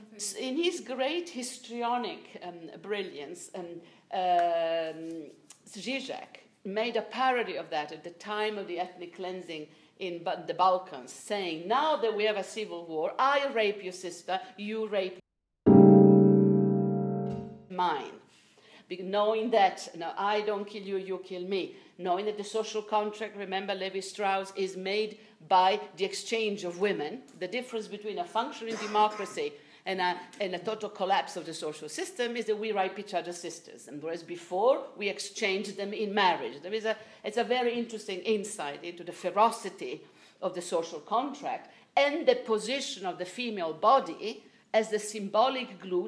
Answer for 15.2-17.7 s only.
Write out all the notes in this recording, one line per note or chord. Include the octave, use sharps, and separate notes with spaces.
C#3 G3 A3 A#3 D#4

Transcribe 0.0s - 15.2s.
In his great histrionic um, brilliance, um, um, Zizek made a parody of that at the time of the ethnic cleansing in the Balkans, saying, Now that we have a civil war, I rape your sister, you rape